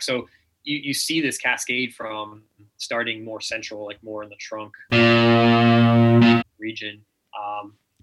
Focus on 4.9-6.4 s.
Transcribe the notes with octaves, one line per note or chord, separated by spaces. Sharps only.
A#2
A#2